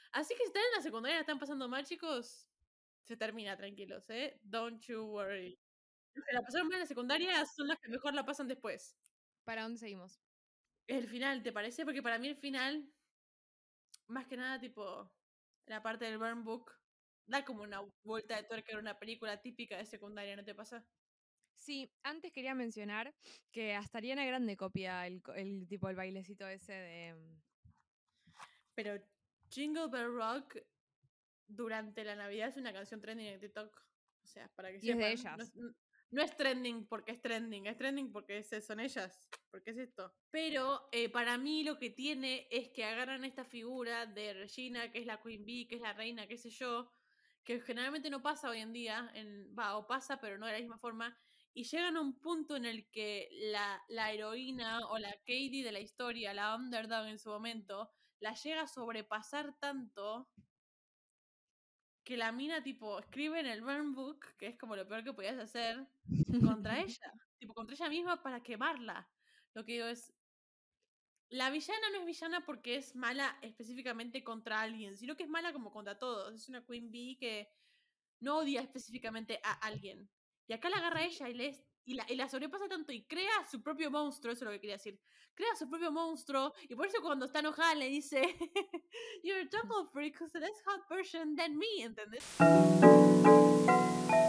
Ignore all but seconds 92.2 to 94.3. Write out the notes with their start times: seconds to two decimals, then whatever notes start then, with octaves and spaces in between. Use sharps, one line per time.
92.40 E3 D4 B4 E5
92.54 F#3
92.82 F#3 B3 D4 F#4 A4 D5
93.25 D4 F#4 A4 D5
93.68 F#4 B4 F#5
94.09 E5 A5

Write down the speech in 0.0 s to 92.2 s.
Así que si están en la secundaria, la están pasando mal, chicos, se termina, tranquilos, ¿eh? Don't you worry. Los que la pasaron mal en la secundaria son las que mejor la pasan después. ¿Para dónde seguimos? El final, ¿te parece? Porque para mí el final, más que nada, tipo, la parte del burn book, da como una vuelta de tuerca en una película típica de secundaria, ¿no te pasa? Sí, antes quería mencionar que hasta Ariana Grande copia el, el tipo el bailecito ese de... Pero Jingle Bell Rock durante la Navidad es una canción trending en TikTok. O sea, para que Y es de sepan, no ellas. es- No, es trending porque es trending, es trending porque es- son ellas, porque es esto. Pero eh, para mí lo que tiene es que agarran esta figura de Regina, que es la Queen Bee, que es la reina, qué sé yo, que generalmente no pasa hoy en día, en, va, o pasa, pero no de la misma forma, y llegan a un punto en el que la, la heroína o la Katie de la historia, la underdog en su momento, la llega a sobrepasar tanto que la mina, tipo, escribe en el burn book, que es como lo peor que podías hacer, contra ella. tipo, contra ella misma para quemarla. Lo que digo es. La villana no es villana porque es mala específicamente contra alguien, sino que es mala como contra todos. Es una Queen Bee que no odia específicamente a alguien. Y acá la agarra ella y, le es- y, la, y la sobrepasa tanto y crea su propio monstruo, eso es lo que quería decir. Crea su propio monstruo y por eso cuando está enojada le dice, You're a jungle freak who's a less hot version than me, ¿entendés?